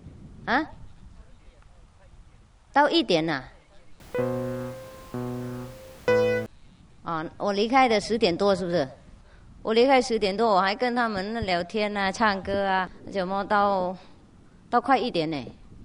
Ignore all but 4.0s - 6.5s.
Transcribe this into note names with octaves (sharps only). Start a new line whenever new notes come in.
B4
B2 C5
B2
A2 B4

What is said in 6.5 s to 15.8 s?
啊？啊，我离开的十点多是不是？我离开十点多，我还跟他们聊天啊、唱歌啊，怎么到到快一点呢？